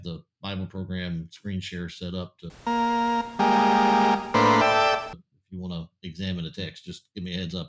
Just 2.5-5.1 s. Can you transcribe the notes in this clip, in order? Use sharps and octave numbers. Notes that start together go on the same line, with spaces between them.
A#3
G3 G#3 A#3
A2 A#3 D4 B4 C5
A4 D5 E5 G5